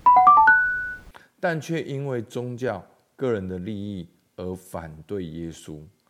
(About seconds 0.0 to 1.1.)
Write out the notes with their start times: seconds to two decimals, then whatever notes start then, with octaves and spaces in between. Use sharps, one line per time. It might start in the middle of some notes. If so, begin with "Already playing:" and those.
0.06 B5
0.16 F#5
0.27 D6
0.37 A5
0.47 F#6